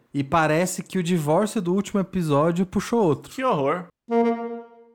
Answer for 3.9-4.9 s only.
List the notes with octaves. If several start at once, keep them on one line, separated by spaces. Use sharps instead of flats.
A#3
A#3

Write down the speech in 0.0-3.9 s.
E parece que o divórcio do último episódio puxou outro. Que horror.